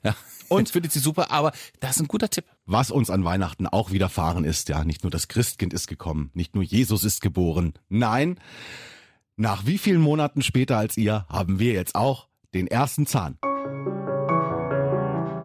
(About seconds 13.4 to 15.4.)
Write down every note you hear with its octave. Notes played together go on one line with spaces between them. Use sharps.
C#4 C#6
C#3
G3
C#3
E3 C#6
E2
C#3
G3
E3